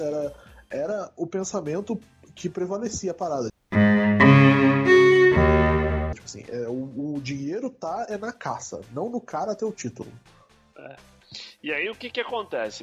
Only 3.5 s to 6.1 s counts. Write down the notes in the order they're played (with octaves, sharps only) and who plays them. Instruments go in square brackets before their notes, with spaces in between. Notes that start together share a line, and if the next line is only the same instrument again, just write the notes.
[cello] G#2
C#3
F#4
D#2